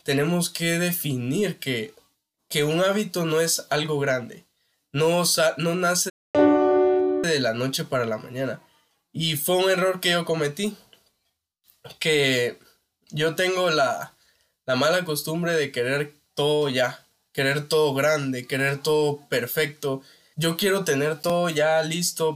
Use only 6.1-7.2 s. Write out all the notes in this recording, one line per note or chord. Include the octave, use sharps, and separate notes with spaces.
D4 F#4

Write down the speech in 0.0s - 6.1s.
tenemos que definir que, que un hábito no es algo grande, no, no nace